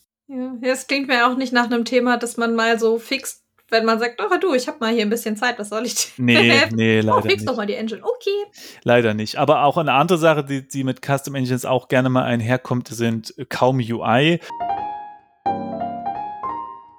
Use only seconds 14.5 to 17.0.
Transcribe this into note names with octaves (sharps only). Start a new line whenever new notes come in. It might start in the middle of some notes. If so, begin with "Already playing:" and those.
Already playing: A#5
F5
G5
G#5
G2 E3 A#3 C#4 E4 G5
E5
F5
G5
G#5
C6
A#5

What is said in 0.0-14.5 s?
Ja, es klingt mir auch nicht nach einem Thema, das man mal so fixt, wenn man sagt, oh du, ich habe mal hier ein bisschen Zeit, was soll ich dir Nee, helfen? nee, Oh, leider fix nicht. doch mal die Engine. Okay. Leider nicht. Aber auch eine andere Sache, die, die mit Custom Engines auch gerne mal einherkommt, sind kaum UI.